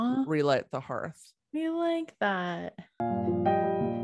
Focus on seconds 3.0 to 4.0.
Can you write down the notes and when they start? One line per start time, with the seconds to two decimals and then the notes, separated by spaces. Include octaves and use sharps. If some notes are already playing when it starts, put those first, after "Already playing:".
Already playing: A#2 F5 G#5
3.10 G2
3.27 F3
3.46 G3 D#5 G5
3.63 G3
3.80 A#2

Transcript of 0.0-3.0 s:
to relight the hearth We like that.